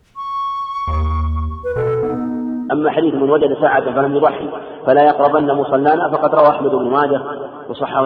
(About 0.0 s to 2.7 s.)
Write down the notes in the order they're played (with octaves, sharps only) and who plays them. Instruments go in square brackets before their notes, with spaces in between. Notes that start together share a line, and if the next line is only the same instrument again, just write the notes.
[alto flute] C#6
[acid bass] D#2
[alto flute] B4
[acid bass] B2 [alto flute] A4
[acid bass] B3 [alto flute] D#4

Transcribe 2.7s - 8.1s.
أما حديث من وجد ساعة فلم يضحي فلا يقربن مصلانا فقد روى أحمد بن ماجه وصححه